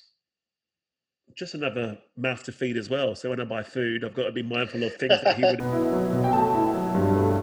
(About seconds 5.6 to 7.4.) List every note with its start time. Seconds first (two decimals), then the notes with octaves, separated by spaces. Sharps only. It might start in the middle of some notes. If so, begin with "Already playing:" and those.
Already playing: B2 F#3 B3
5.72 E4
5.92 F#3
6.13 B2
6.24 G5
6.33 A3 A5
6.54 E4
6.74 F#3
6.95 G2
7.15 A3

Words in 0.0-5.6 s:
just another mouth to feed as well. So when I buy food, I've got to be mindful of things that he would